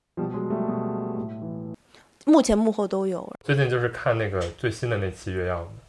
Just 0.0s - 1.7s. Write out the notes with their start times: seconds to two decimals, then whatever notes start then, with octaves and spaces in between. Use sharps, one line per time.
0.17 B2 F3 G3
0.34 F#3 G#3
0.50 G3 A3
0.68 B2
1.17 A2
1.42 E3